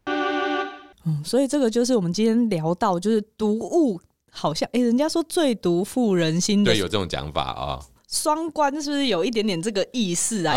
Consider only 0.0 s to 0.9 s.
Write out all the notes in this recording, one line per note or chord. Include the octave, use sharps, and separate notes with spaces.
D4 F#4 G4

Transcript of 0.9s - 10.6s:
嗯，所以这个就是我们今天聊到，就是毒物好像，哎，人家说最毒妇人心的，对，有这种讲法啊、哦。双关是不是有一点点这个意思啊？